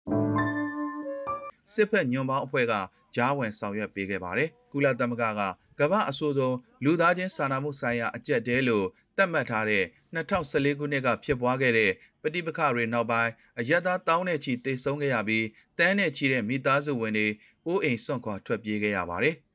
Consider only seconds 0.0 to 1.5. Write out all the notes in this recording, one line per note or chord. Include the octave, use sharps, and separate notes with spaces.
G#1 A2 D4
C6 A6
C#5
D6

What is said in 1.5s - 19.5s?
စစ်ဖက်ညွန်ပေါင်းအဖွဲ့ကကြားဝင်ဆောင်ရွက်ပေးခဲ့ပါတယ်။ကုလသမဂ္ဂကကမ္ဘာအဆိုးဆုံးလူသားချင်းစာနာမှုဆိုင်ရာအကြက်တဲလို့သတ်မှတ်ထားတဲ့ 2014ခုနှစ်ကဖြစ်ပွားခဲ့တဲ့ ပဋိပက္ခတွေနောက်ပိုင်းအရက်သားတောင်းတဲ့ချီတိတ်ဆုံးခဲ့ရပြီးတန်းနဲ့ချီတဲ့မိသားစုဝင်တွေအိုးအိမ်စွန့်ခွာထွက်ပြေးခဲ့ရပါတယ်။